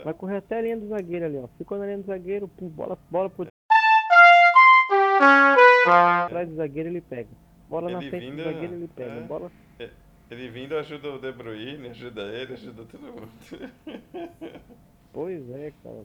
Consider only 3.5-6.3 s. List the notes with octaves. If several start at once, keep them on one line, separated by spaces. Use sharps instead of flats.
A5
F5
C6
G4
C#4
B4
F3